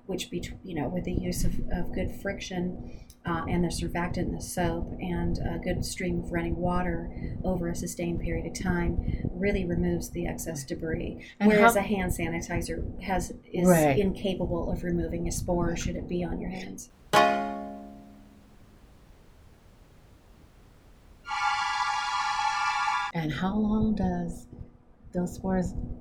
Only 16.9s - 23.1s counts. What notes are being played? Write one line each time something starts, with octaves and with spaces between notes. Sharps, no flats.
G#3 C#4 F4 D#5
G#5 A5 B5 C#6 D6 F6